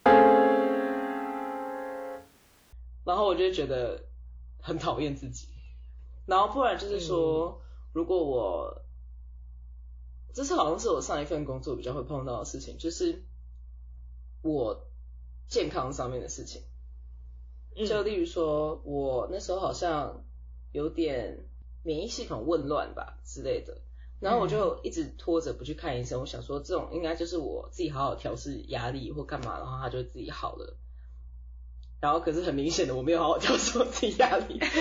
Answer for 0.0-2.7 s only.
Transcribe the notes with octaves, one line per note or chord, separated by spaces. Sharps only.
A3 C4 C#4 G#4 A4 F5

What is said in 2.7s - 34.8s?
然后我就觉得很讨厌自己，然后不然就是说。如果我，这是好像是我上一份工作比较会碰到的事情，就是我健康上面的事情，就例如说，我那时候好像有点免疫系统紊乱吧之类的，然后我就一直拖着不去看医生，我想说这种应该就是我自己好好调试压力或干嘛，然后它就自己好了。然后可是很明显的我没有好好调试我自己压力，